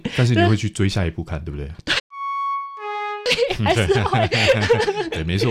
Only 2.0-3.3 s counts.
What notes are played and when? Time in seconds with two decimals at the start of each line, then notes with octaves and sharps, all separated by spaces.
2.13 C#6
2.79 G#4